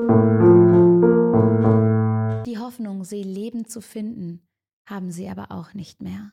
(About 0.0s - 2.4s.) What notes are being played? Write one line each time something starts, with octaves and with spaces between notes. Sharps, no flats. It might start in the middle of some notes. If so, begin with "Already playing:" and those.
Already playing: A#3
A2
F3
F3
A#3
A2
A2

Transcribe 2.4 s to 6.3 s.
Die Hoffnung, sie lebend zu finden, haben sie aber auch nicht mehr.